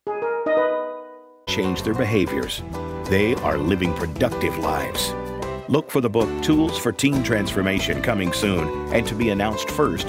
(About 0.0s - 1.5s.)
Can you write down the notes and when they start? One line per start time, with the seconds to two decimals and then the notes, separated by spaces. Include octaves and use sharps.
0.07 G#4
0.22 A#4
0.46 D#4 D#5
0.57 B4